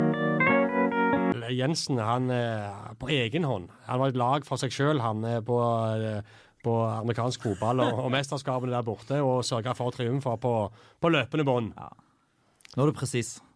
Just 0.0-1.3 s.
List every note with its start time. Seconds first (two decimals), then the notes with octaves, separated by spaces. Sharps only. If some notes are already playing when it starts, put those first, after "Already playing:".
Already playing: D#3 F#3 A#3
0.14 D5
0.40 C5
0.47 F#3 A#3 C#4 C#5
0.69 B4
0.92 A#4
1.13 F#3 A#3 C#4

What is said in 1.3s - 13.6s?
Jensen, han eh, på egen hånd. Han var et lag for seg sjøl, han eh, på, eh, på amerikansk fotball og, og mesterskapene der borte, og sørga for triumfer på, på løpende bånd. Nå er du presis.